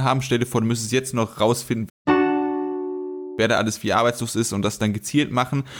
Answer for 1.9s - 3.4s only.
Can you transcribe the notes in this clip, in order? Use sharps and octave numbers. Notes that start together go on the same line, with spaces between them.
D4 F#4 A5 C#7